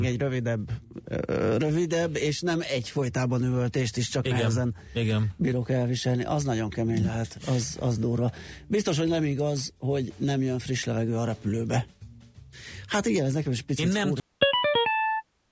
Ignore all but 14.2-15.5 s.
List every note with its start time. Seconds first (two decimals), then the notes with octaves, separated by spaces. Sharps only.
14.42 C#5
14.53 B5
14.64 D5
14.75 A#4
14.86 A5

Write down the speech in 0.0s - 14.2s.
egy rövidebb, rövidebb, és nem egy folytában üvöltést is, csak igen. nehezen igen. bírok elviselni. Az nagyon kemény lehet, az, az durva. Biztos, hogy nem igaz, hogy nem jön friss levegő a repülőbe. Hát igen, ez nekem is picit Én nem fúri.